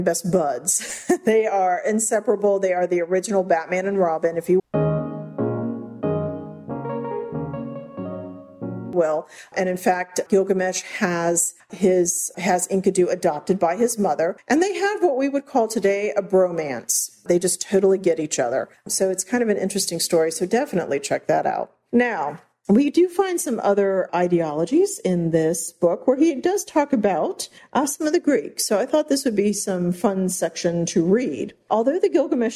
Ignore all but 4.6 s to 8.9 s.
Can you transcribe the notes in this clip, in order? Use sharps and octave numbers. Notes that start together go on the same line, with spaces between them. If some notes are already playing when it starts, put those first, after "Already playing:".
D#2 D#3 G#3 C#4 D#5
A#2 G#3 C#4
F#2 D#3 G#3 C#4 D#5
C#2 C#3 A#3 C#4
A#4
C#5
A#4
G#4
D#2 C#3 A#3 C#4
C#5
C#5
G#2 F#3 C#4 C#5
D#5
C#5
A#2 F#3 C#4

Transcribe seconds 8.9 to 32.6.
will. And in fact, Gilgamesh has his has Enkidu adopted by his mother, and they have what we would call today a bromance. They just totally get each other. So it's kind of an interesting story. So definitely check that out. Now, we do find some other ideologies in this book where he does talk about uh, some of the Greeks. So I thought this would be some fun section to read. Although the Gilgamesh